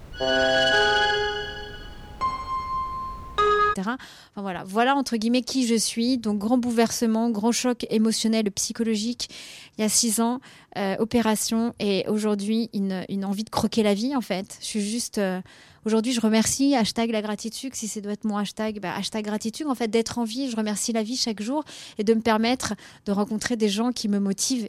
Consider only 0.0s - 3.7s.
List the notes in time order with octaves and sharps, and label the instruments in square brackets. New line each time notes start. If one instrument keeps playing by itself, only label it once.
[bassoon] C3 [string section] F#6 G#6
[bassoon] G#4
[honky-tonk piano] C6
[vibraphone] G#4 [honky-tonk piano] D#6